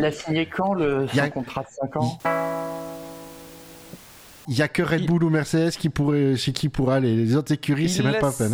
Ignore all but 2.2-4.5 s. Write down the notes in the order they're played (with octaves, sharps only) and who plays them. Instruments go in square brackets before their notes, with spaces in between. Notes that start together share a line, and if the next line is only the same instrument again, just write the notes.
[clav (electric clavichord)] E3 C#4 E4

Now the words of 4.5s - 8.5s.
il y a que Red Il- Bull ou Mercedes qui pourrait, chez qui pourra aller. Les autres écuries, c'est même pas peine.